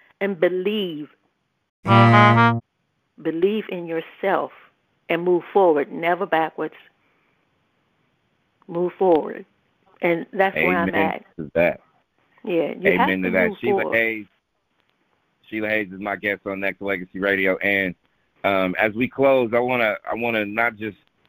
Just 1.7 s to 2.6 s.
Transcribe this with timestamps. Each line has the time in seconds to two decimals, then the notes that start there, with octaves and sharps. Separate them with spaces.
1.87 A#2 G3
2.12 G#3
2.36 A#3